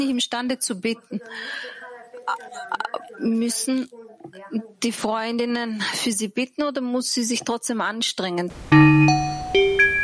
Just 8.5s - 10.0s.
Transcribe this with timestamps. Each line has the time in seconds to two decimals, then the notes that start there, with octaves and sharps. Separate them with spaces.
8.72 D3 D#4 D#7
9.08 F#5
9.55 G4
9.79 G#6 D7